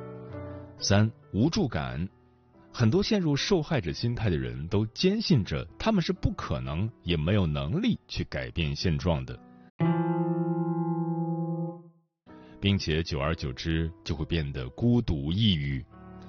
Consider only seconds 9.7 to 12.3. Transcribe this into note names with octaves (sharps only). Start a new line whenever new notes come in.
E3 F3